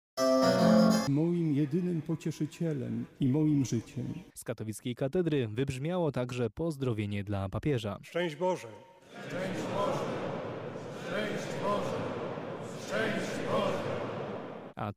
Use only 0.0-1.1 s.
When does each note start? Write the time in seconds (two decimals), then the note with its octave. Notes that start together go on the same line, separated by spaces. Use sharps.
0.18 C3 G4 E5
0.42 B2 F#3 A#3 B3 D4
0.57 F2 C#3 E3 F3 A3
0.77 A1 G3 C#4
0.90 A4 C5 G#5